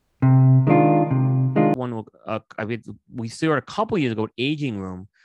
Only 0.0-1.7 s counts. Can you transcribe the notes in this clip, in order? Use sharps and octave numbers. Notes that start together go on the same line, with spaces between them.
C3
D#3 G#3 D4 F4
C3
D#3 G#3 D4 F4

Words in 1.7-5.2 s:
one, uh, I mean, we saw it a couple years ago, Aging Room,